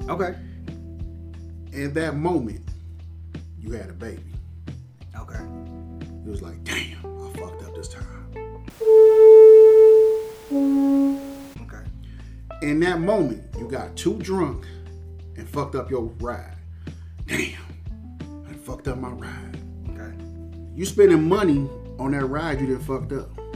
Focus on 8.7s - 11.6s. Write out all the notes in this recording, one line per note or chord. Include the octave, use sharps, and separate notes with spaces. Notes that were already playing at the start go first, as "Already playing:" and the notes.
A4
C#4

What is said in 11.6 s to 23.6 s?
Okay. In that moment, you got too drunk and fucked up your ride. Damn, I fucked up my ride. You spending money on that ride you didn't fucked up.